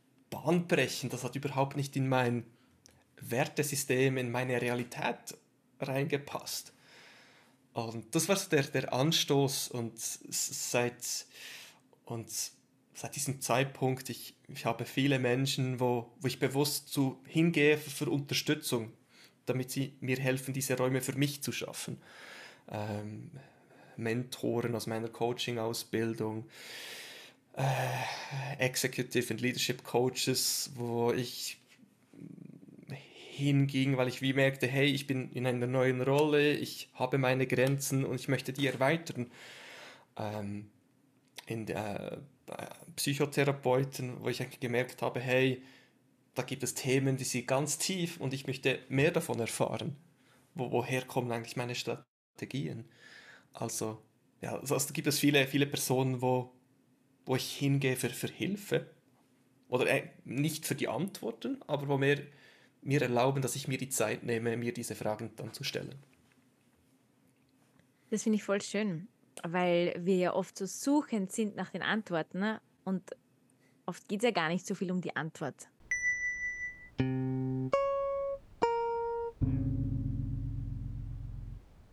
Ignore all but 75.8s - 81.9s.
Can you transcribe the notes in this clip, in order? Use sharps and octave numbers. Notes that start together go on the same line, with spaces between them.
B6
C3
C#5
A#4
F1 A2 C#3 C4